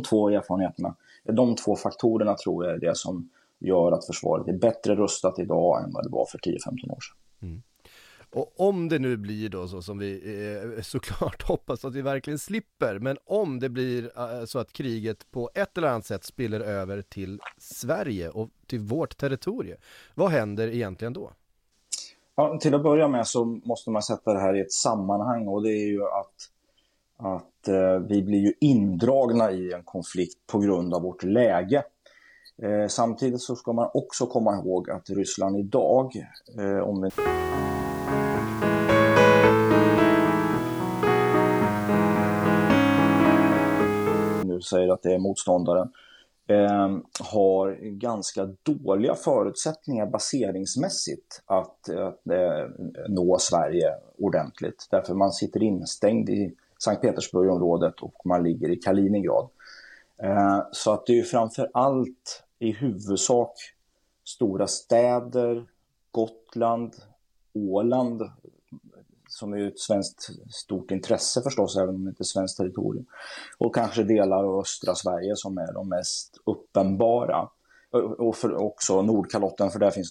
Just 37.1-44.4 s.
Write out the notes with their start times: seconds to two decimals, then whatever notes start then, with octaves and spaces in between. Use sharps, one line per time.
37.18 G#4
37.25 E2 F#4
37.52 C#3 G#3
37.80 E2
38.07 C#3 G#3
38.34 A2
38.62 E3 G#3
38.89 A2 C#5
39.16 E3 G#3 B4
39.43 A2 A4
39.71 E3 G#3 D#4
39.98 A2 E4
40.25 E3 G#3
40.52 B2
40.80 F#3
41.03 G#4
41.07 B2 F#4
41.34 F#3 D#4
41.61 G#2
41.89 E3 G#3
42.16 G#2
42.43 E3 G#3
42.70 G#2 C#4
42.97 E3 G#3
43.20 E4
43.25 G#2 D#4
43.52 E3 G#3 C#4
43.80 G#2 G#4
44.06 E3 G#3 A4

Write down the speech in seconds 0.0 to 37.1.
två erfarenheterna, eh, de två faktorerna tror jag är det som gör att försvaret är bättre rustat idag än vad det var för 10-15 år sedan. Mm. Och om det nu blir då så som vi eh, såklart hoppas att vi verkligen slipper, men om det blir eh, så att kriget på ett eller annat sätt spiller över till Sverige och till vårt territorium, vad händer egentligen då? Ja, till att börja med så måste man sätta det här i ett sammanhang och det är ju att, att eh, vi blir ju indragna i en konflikt på grund av vårt läge. Eh, samtidigt så ska man också komma ihåg att Ryssland idag, eh, om vi